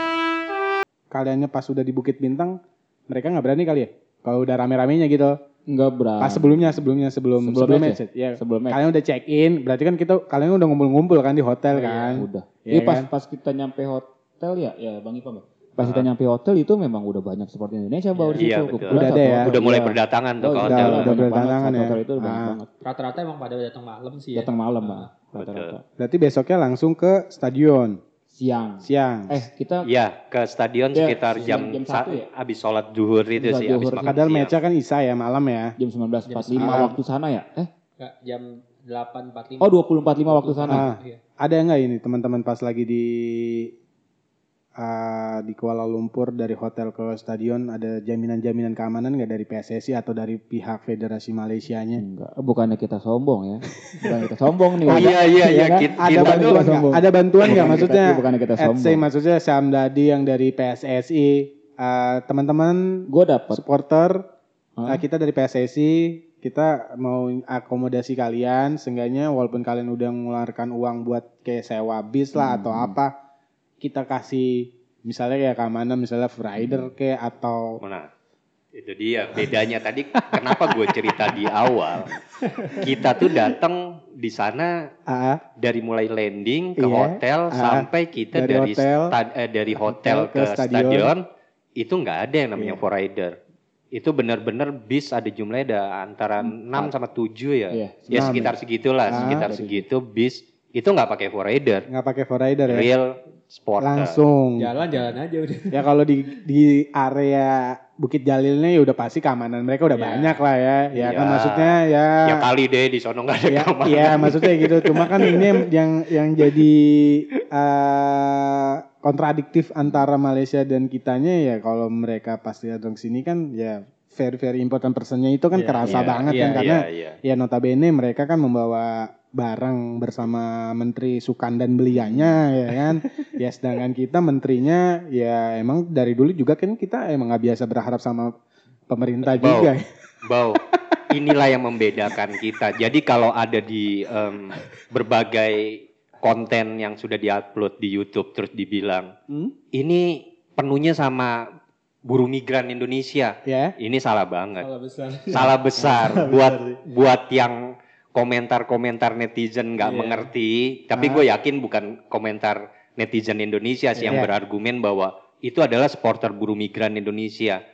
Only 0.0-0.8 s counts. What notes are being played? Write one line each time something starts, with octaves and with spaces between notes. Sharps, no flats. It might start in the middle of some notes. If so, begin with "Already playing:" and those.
Already playing: E4
G4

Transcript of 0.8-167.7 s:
kaliannya pas udah di Bukit Bintang, mereka nggak berani kali ya? Kalau udah rame-ramenya gitu. Enggak berani. Pas sebelumnya, sebelumnya sebelum Sebelum sebelum, match match, ya. Sebelum match. Kalian udah check in, berarti kan kita kalian udah ngumpul-ngumpul kan di hotel Oh, iya. kan? Udah. Iya Iya pas kan? pas kita nyampe hotel ya, ya Bang Ipam. ya? Pas kita nyampe hotel itu memang udah banyak seperti Indonesia bawa di Iya, situ. Kebetulan Udah ada ya? hotel, Udah mulai iya. berdatangan tuh Oh, udah, hotel. udah berdatangan ya. hotel itu udah banyak Ah. banget. Rata-rata emang pada datang malam sih ya. Datang malam Ah. bang. Rata-rata. Berarti besoknya langsung ke stadion Siang. siang. Eh kita Iya, ke stadion Ya, sekitar jam- jam, jam sa- satu ya? habis sholat zuhur itu Sholat sih, habis zuhur. makan Padahal matchnya kan Isa ya malam ya. jam 19.45 Jam waktu sana ya? Eh, Nggak, jam 8.45. oh 20.45 waktu sana. Ah. Iya. Ada nggak ini teman-teman pas lagi di ah, di Kuala Lumpur dari hotel ke stadion ada jaminan-jaminan keamanan nggak dari PSSI atau dari pihak Federasi Malaysianya? Enggak, bukannya kita sombong ya. Bukan kita sombong nih. Oh iya iya iya kan? kita, Ada bantuan nggak? sombong. Ada bantuan nggak maksudnya? kita- bukannya kita At say, sombong. maksudnya Sam Dadi yang dari PSSI, ah, teman-teman Gue dapat. supporter Hah? ah, kita dari PSSI kita mau akomodasi kalian, seenggaknya walaupun kalian udah mengeluarkan uang buat kayak sewa bis lah atau Hmm. apa, kita kasih misalnya kayak keamanan misalnya rider kayak atau Nah, itu dia bedanya tadi kenapa gue cerita di awal. Kita tuh datang di sana ah, dari mulai landing ke Iya, hotel ah, sampai kita dari dari hotel, sta- eh, dari hotel, hotel ke ke, stadion. stadion. itu nggak ada yang namanya Iya. for rider. Itu benar-benar bis ada jumlahnya ada antara 6 sama 7 ya. Iya, ya sekitar segitulah, Ah. sekitar segitu bis itu nggak pakai for rider. nggak pakai for rider ya? Real sporter. Langsung. Jalan-jalan aja udah. Ya kalau di di area Bukit Jalilnya ya udah pasti keamanan mereka udah Iya. banyak lah ya. Ya kan Iya. maksudnya ya Ya kali deh di sono nggak ada ya, keamanan. iya maksudnya gitu. Cuma kan ini yang yang, yang jadi eh, kontradiktif antara Malaysia dan kitanya ya kalau mereka pasti datang sini kan ya very very important personnya itu kan Iya, kerasa iya, banget iya, kan karena Iya, ya iya. notabene mereka kan membawa barang bersama Menteri Sukan dan Belianya ya kan. ya sedangkan kita menterinya ya emang dari dulu juga kan kita emang nggak biasa berharap sama pemerintah Bau. juga. Bau. Inilah yang membedakan kita. Jadi kalau ada di em, berbagai konten yang sudah diupload di YouTube terus dibilang Hmm? ini penuhnya sama buruh migran Indonesia. Ya. Ini salah banget. Salah besar. Salah besar buat buat yang komentar-komentar netizen nggak Iya. mengerti. Tapi gue yakin bukan komentar netizen Indonesia sih yang Iya. berargumen bahwa itu adalah supporter buruh migran Indonesia.